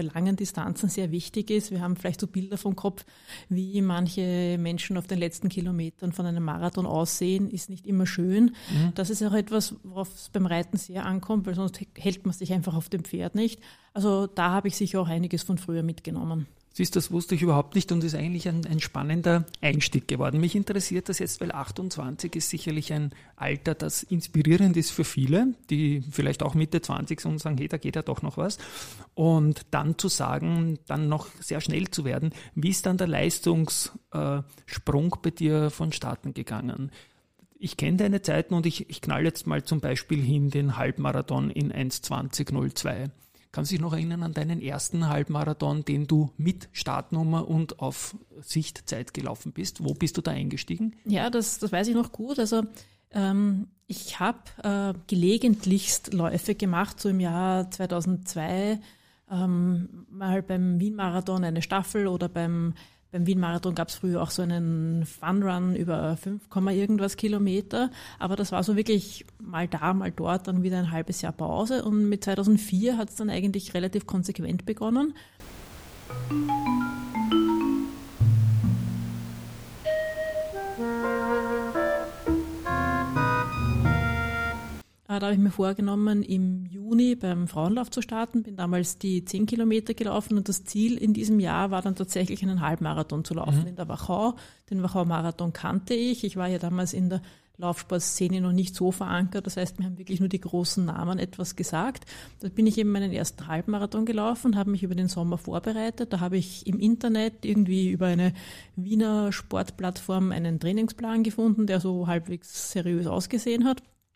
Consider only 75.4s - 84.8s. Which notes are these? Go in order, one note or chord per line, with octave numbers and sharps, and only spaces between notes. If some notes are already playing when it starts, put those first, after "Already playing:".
B2
D4
G#5
B3
F6
A3
E4
A#5
C#4
A2 C3
A#2 F#3 A#3
D#5
G4
A#3
A#4 C5 F5
E4 D5 F#5
D2 E4 A#4
E2 C3 C4 F4 C#5
A#1 D3 D#4 B4 D#6
D#2 G#2 B2 D#6
D#3 A#4 F5
D2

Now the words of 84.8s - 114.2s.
Äh, da habe ich mir vorgenommen, im Juni beim Frauenlauf zu starten. Bin damals die 10 Kilometer gelaufen und das Ziel in diesem Jahr war dann tatsächlich einen Halbmarathon zu laufen mhm. in der Wachau. Den Wachau-Marathon kannte ich. Ich war ja damals in der Laufsportszene noch nicht so verankert. Das heißt, wir haben wirklich nur die großen Namen etwas gesagt. Da bin ich eben meinen ersten Halbmarathon gelaufen, habe mich über den Sommer vorbereitet. Da habe ich im Internet irgendwie über eine Wiener Sportplattform einen Trainingsplan gefunden, der so halbwegs seriös ausgesehen hat.